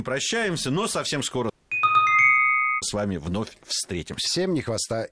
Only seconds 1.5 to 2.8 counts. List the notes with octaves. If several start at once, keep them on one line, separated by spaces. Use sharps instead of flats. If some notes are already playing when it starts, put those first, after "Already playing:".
D#7
D#6
D#6
C7
C#7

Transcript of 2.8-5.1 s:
с вами вновь встретимся. Всем ни хвоста,